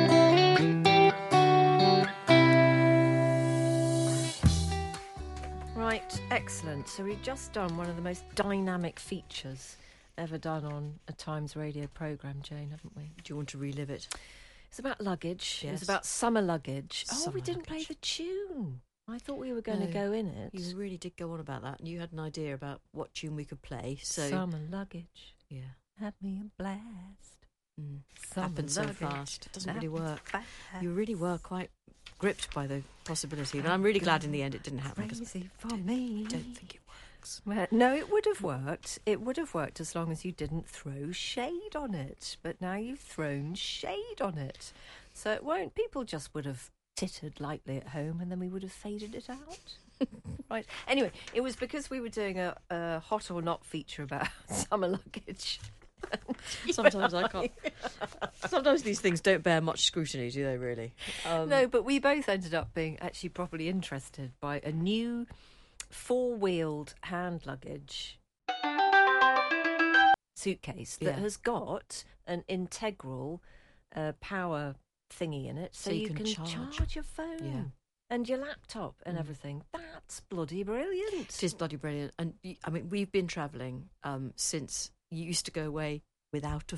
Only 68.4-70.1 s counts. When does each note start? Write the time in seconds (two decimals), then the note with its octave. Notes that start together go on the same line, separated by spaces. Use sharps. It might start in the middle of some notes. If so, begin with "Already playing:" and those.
68.49 F#5
68.63 D4
68.78 G4
68.92 G4
69.07 C4
69.21 C4
69.36 D5
69.51 E4
69.64 E4
69.79 E4
69.94 G5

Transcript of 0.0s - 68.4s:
Right, excellent. So we've just done one of the most dynamic features ever done on a Times radio programme, Jane, haven't we? Do you want to relive it? It's about luggage. It was Yes. about summer luggage. oh, we didn't play the tune. I thought we were going to go in it. You really did go on about that, and you had an idea about what tune we could play. So Summer luggage. yeah, Had me a blast. mm. Summer happened so fast. It doesn't really work. fast. You really were quite gripped by the possibility, but I'm really glad in the end it didn't happen. Crazy for I don't, me. don't think it works. Well, no, it would have worked. It would have worked as long as you didn't throw shade on it. But now you've thrown shade on it. So it won't. People just would have tittered lightly at home and then we would have faded it out. right. Anyway, it was because we were doing a, a hot or not feature about summer luggage. Sometimes I can't. Sometimes these things don't bear much scrutiny, do they? Really? Um, no, but we both ended up being actually properly interested by a new four wheeled hand luggage